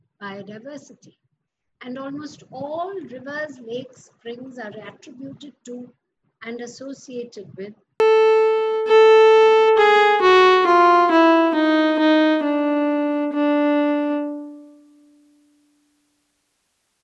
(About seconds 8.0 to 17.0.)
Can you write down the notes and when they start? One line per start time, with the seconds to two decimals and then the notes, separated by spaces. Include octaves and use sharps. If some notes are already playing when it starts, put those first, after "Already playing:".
Already playing: A4
8.88 A4
9.77 G#4
10.21 F#4
10.66 F4
11.11 E4
11.55 D#4
11.99 D#4
12.44 D4
13.33 D4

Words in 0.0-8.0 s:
biodiversity. And almost all rivers, lakes, springs are attributed to and associated with